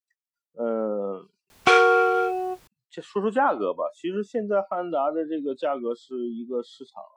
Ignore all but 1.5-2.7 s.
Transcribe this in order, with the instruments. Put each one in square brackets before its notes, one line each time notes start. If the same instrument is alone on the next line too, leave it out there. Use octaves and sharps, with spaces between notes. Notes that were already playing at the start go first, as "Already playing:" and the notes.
[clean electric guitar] F#4 [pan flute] A#4